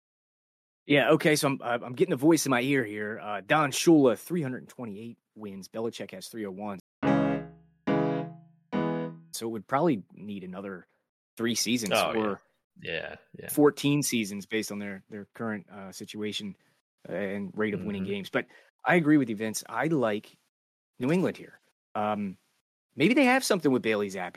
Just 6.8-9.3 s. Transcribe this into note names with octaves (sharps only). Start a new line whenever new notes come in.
C#2 C#3 E3 G#3 C#4
C#3 E3 G#3
E3 G#3 B3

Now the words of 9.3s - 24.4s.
So it would probably need another three seasons Oh, or Yeah, yeah. 14 seasons based on their their current uh, situation uh, and rate of winning Mhm. games. But I agree with you, Vince. I like New England here. Um, maybe they have something with Bailey Zappe.